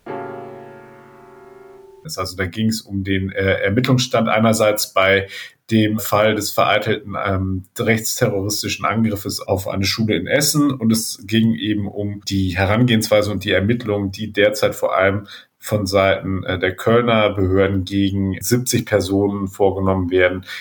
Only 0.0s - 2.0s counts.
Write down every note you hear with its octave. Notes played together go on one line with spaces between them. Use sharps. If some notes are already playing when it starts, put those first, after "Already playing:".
A2 C#3 A#3 F#4 G4 A5